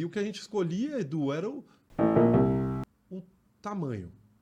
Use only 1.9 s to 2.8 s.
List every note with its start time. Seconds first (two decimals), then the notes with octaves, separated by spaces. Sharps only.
1.98 A1 A2
2.16 A#1 A#2
2.33 C2 C3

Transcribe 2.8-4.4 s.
o tamanho.